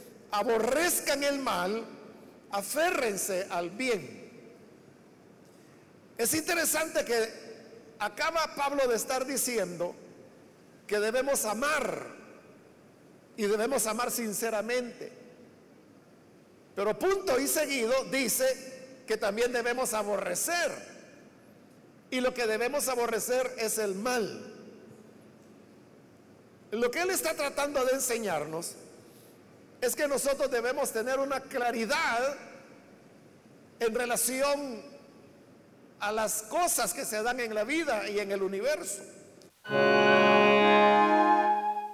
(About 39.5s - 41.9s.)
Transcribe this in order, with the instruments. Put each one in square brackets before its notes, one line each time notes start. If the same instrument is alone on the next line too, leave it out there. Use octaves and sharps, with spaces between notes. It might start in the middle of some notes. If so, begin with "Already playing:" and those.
[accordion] A#2 F#3 [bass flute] C#3 [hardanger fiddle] G#3 [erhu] F#6
[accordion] D#4 F4 [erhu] G#5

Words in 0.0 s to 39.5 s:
aborrezcan el mal, aférrense al bien. Es interesante que acaba Pablo de estar diciendo que debemos amar y debemos amar sinceramente. Pero punto y seguido dice que también debemos aborrecer. Y lo que debemos aborrecer es el mal. Lo que él está tratando de enseñarnos es que nosotros debemos tener una claridad en relación a las cosas que se dan en la vida y en el universo.